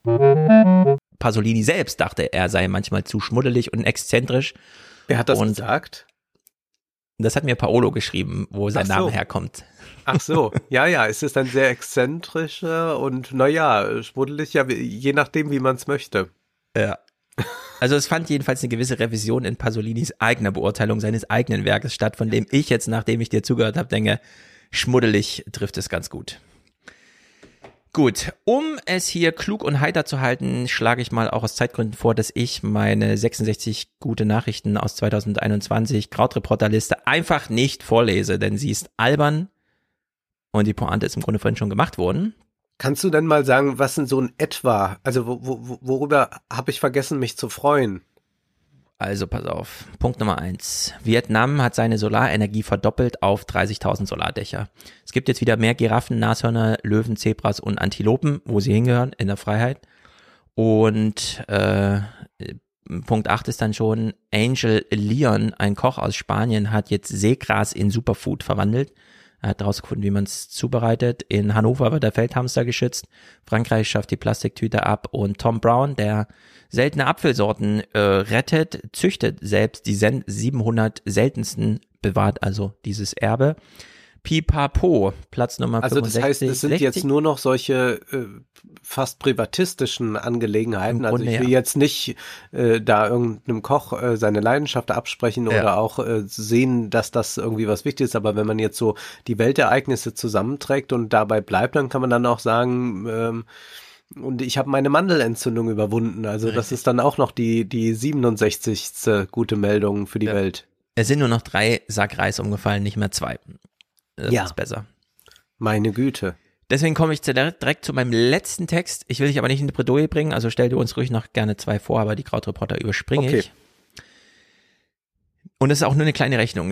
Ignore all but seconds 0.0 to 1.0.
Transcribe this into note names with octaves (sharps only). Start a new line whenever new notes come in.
A#2
C#3
D#3
A3
F#3
C#3